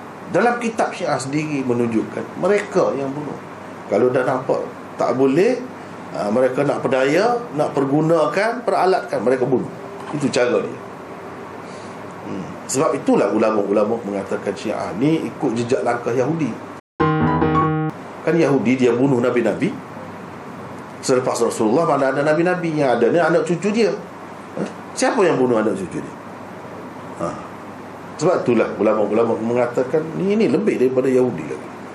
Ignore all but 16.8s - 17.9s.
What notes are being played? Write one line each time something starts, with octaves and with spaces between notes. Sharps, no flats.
D#3 C6
E2
B5
D#3
C#6
D#3